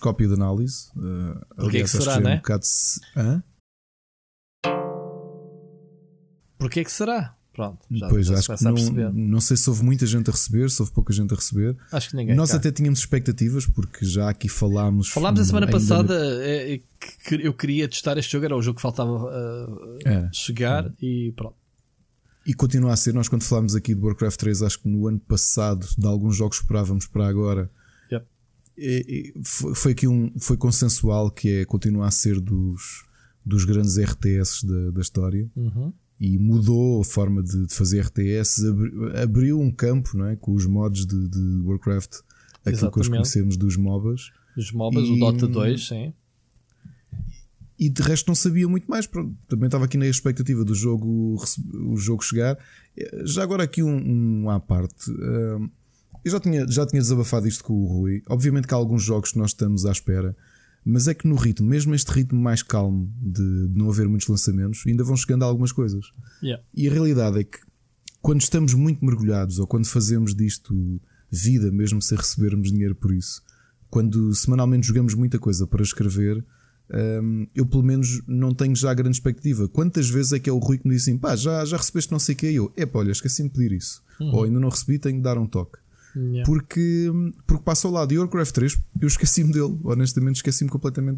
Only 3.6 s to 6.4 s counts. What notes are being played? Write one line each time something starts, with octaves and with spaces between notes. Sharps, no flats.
D3 F3 F#3